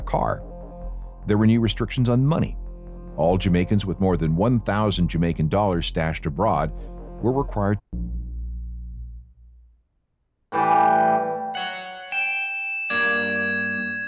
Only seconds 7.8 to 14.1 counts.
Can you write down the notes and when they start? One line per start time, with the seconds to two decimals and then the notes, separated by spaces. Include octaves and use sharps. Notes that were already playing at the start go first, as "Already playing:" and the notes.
7.93 A#1
10.52 A2 E3 G3
11.55 C#5 F#5
12.12 G5 E7
12.90 G2 A#3 D5 G#6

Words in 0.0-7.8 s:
car. There were new restrictions on money. All Jamaicans with more than 1,000 Jamaican dollars stashed abroad were required